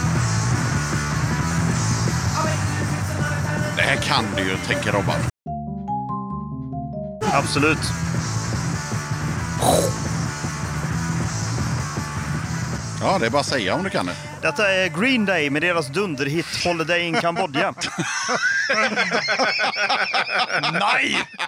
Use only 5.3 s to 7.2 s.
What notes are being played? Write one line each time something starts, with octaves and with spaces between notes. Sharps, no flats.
D2 F5
G3
C3 G#5
G3 C6
D2 C6
C3
D2 F5
G3 D#5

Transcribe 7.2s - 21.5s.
Absolut. Ja, det är bara att säga om du kan det. Detta är Green Day med deras dunderhit Holiday in Cambodja. Nej!